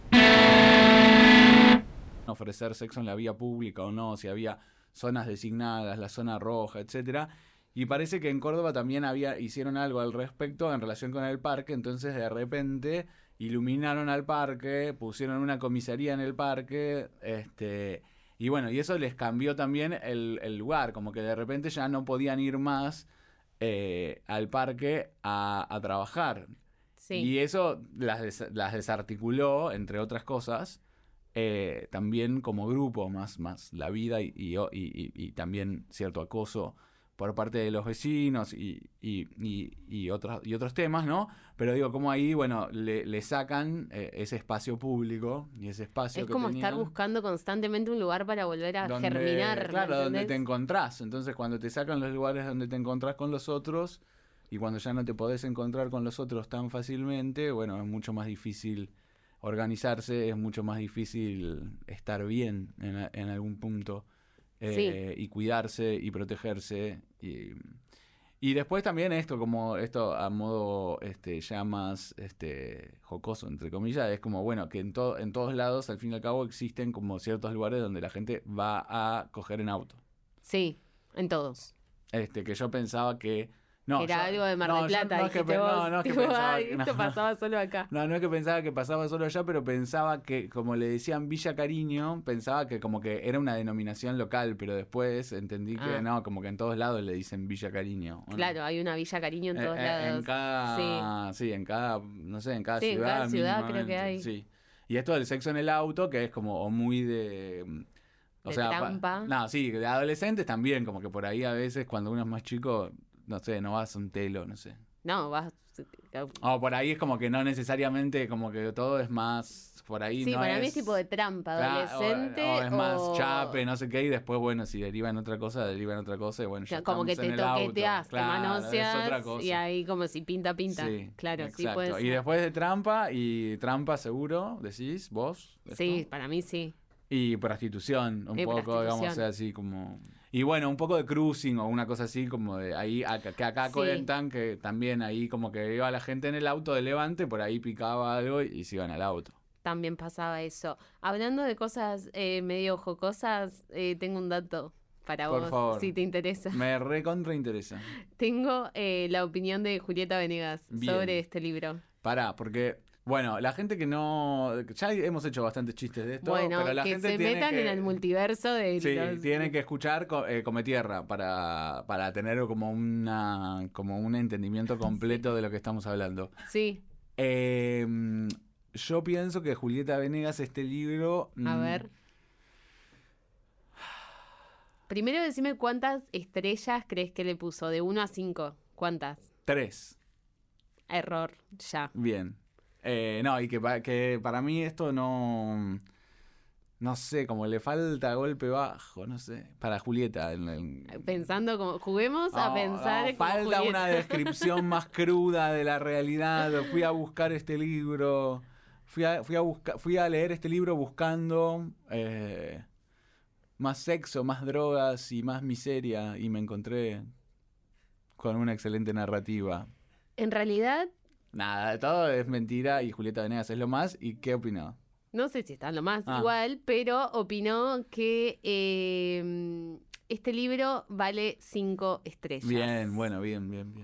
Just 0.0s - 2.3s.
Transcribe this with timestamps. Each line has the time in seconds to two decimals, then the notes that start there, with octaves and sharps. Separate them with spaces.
0.13 A3 B3